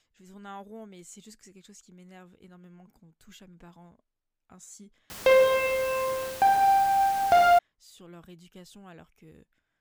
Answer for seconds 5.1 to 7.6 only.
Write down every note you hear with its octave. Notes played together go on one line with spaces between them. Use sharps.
C5
G5
F5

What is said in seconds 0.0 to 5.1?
je vais tourner en rond, mais c'est juste que c'est quelque chose qui m'énerve énormément qu'on touche à mes parents ainsi